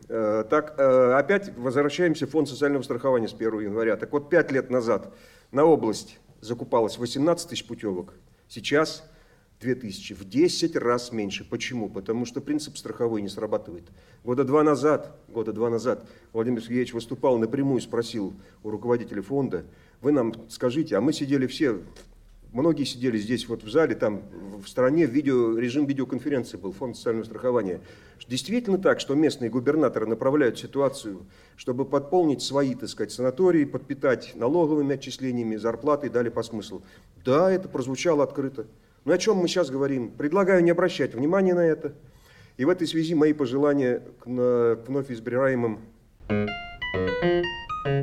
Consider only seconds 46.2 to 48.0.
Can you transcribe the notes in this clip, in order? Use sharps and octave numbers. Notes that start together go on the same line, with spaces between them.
G#2
F5
B5
F#2
B4
F3
A#5
D#6
C#3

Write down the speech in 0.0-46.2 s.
Э, Так, э, опять возвращаемся в фонд социального страхования с 1 января. Так вот, пять лет назад на область закупалось 18 тысяч путевок, сейчас 2000, в 10 раз меньше. Почему? Потому что принцип страховой не срабатывает. Года два назад, года два назад Владимир Сергеевич выступал напрямую, спросил у руководителя фонда, вы нам скажите, а мы сидели все, многие сидели здесь вот в зале, там в стране видео, режим видеоконференции был, фонд социального страхования. Действительно так, что местные губернаторы направляют ситуацию, чтобы подполнить свои, так сказать, санатории, подпитать налоговыми отчислениями, зарплатой, дали по смыслу. Да, это прозвучало открыто. Но о чем мы сейчас говорим? Предлагаю не обращать внимания на это. И в этой связи мои пожелания к вновь избираемым